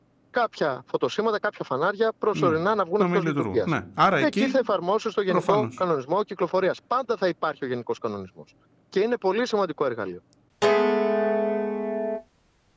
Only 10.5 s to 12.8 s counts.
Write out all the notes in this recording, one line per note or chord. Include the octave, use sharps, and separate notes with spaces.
G#3 A3 B3